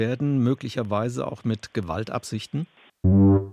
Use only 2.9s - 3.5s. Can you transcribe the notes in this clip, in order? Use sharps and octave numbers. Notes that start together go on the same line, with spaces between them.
F#2
G2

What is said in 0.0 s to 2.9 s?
werden, möglicherweise auch mit Gewaltabsichten?